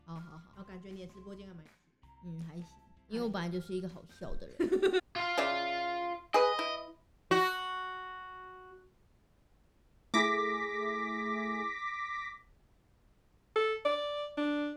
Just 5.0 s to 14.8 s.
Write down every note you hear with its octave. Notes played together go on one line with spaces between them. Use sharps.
F4 F5
C#3 D5 E5
G#4 B4 D#5
E4
F#4
A3 E4 G#4 D6 A#6 B6
A4
D5
D4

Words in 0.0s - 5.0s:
好好好然，后感觉你的直播间还蛮有趣嗯，还行，因为我本来就是一个好笑的人。